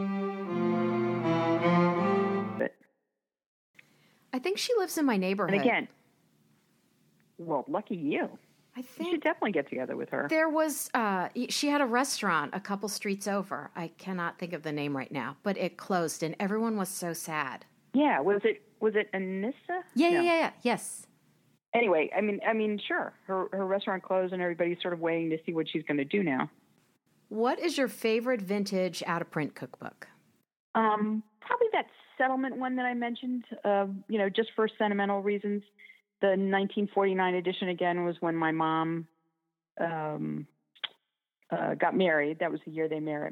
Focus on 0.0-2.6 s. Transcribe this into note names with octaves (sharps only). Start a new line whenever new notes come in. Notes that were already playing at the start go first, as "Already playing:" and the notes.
Already playing: G3 G4
B2 F3 A3 F4
E3 E4
F3 F4
A2 F3 G3 A3 G4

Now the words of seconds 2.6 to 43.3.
it. I think she lives in my neighborhood. And again, well, lucky you. I think you should definitely get together with her. There was uh, she had a restaurant a couple streets over. I cannot think of the name right now, but it closed, and everyone was so sad. Yeah, was it was it Annisa? Yeah, no. yeah, yeah, yeah. Yes. Anyway, I mean, I mean, sure, her her restaurant closed, and everybody's sort of waiting to see what she's going to do now. What is your favorite vintage out of print cookbook? Um, probably that settlement one that I mentioned. Uh, you know, just for sentimental reasons. The 1949 edition again was when my mom um, uh, got married. That was the year they married.